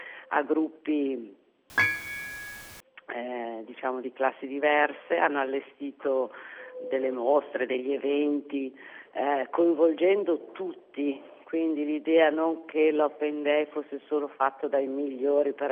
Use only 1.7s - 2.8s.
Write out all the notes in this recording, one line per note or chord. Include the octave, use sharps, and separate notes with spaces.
G#6 C#7 D7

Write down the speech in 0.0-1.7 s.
a gruppi